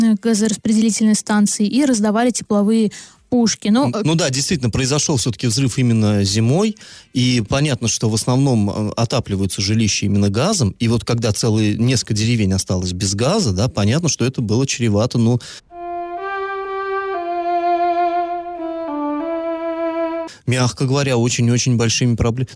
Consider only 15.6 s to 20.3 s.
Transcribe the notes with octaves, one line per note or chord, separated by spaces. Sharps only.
F4
G4
G4
F4
E4
D4
E4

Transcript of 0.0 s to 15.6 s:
газораспределительной станции и раздавали тепловые пушки. Ну, ну да, действительно, произошел все-таки взрыв именно зимой, и понятно, что в основном э, отапливаются жилища именно газом, и вот когда целые несколько деревень осталось без газа, да, понятно, что это было чревато, ну,